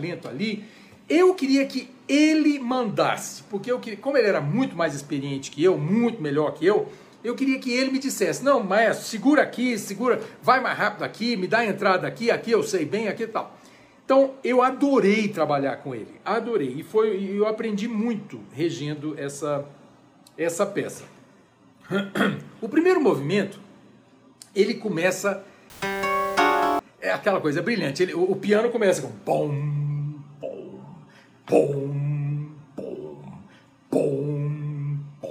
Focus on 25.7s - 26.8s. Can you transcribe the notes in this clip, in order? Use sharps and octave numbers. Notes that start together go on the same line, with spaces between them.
G3
C#5
D4 F4 F#4 G#4 C#5
E4